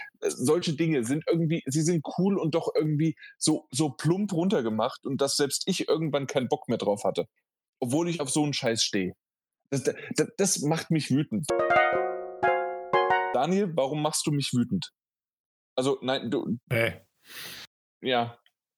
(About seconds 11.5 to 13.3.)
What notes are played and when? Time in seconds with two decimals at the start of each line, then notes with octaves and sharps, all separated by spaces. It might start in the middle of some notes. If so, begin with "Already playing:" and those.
Already playing: F4 A#4 C#5
11.59 D#5
11.70 F5
11.76 D#5 F#5
11.93 F#4 C5
12.43 F#4 C5 F5 G#5
12.93 F#4 A#4 C#5 G#5 C6
13.10 F#5 A#5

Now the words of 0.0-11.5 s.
Äh, solche Dinge sind irgendwie, sie sind cool und doch irgendwie so, so plump runtergemacht und dass selbst ich irgendwann keinen Bock mehr drauf hatte. Obwohl ich auf so einen Scheiß stehe. Das, das, das macht mich wütend.